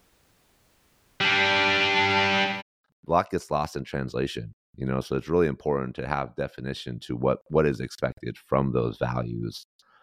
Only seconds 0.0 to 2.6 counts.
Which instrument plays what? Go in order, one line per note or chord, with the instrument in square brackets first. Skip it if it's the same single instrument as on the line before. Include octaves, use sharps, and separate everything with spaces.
[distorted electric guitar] G3 D4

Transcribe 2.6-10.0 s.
a lot gets lost in translation you know so it's really important to have definition to what what is expected from those values